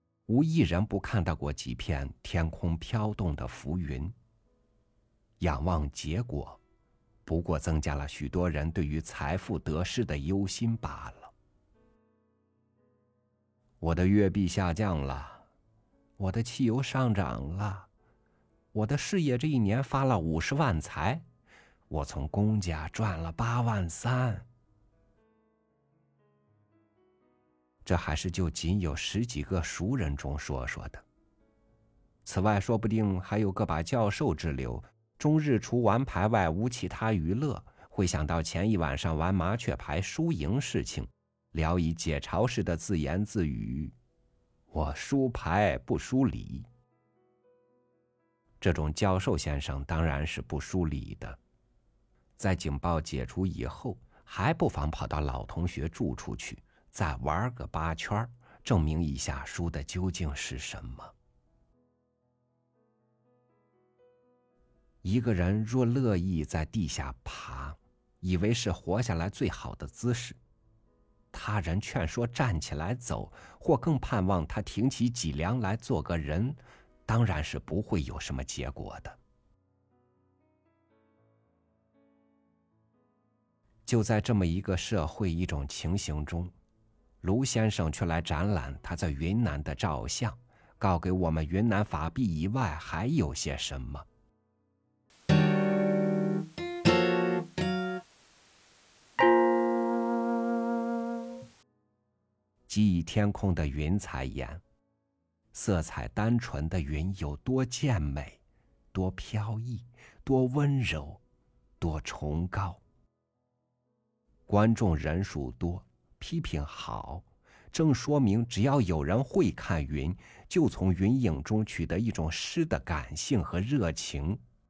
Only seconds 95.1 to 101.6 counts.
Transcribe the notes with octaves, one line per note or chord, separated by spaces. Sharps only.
D#3 G3 D4 F#4 C#5
F4
F3 A#3 F#4 A4 C#5
F#3 F5
A#3 F4 C5 G#5 A#5 B6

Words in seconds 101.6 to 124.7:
即以天空的云彩言，色彩单纯的云有多健美，多飘逸，多温柔，多崇高。观众人数多，批评好，正说明只要有人会看云，就从云影中取得一种诗的感性和热情，